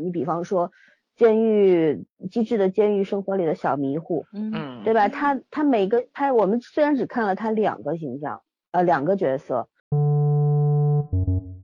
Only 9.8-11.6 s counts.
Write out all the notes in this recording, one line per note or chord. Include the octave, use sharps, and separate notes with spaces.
D3
F#2
F#2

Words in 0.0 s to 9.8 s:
你比方说，监狱机智的监狱生活里的小迷糊，嗯，对吧？他他每个他我们虽然只看了他两个形象，呃，两个角色。